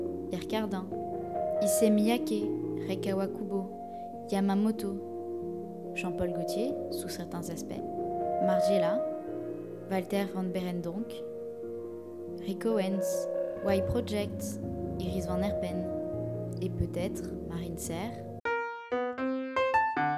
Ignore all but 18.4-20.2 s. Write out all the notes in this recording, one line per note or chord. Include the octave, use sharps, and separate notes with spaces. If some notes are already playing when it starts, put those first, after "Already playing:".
A#4
B3
C4
C5
A5
D3